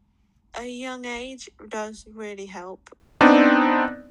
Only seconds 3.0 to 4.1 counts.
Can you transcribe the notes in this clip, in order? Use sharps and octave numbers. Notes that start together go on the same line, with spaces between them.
B3 C4 D4 D#4 D5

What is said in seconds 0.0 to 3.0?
a young age does really help.